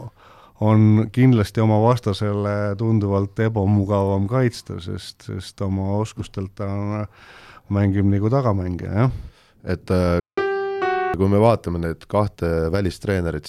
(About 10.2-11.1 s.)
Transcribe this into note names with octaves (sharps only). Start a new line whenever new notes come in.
G4
F#4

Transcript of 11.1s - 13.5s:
kui me vaatame neid kahte välistreenerit,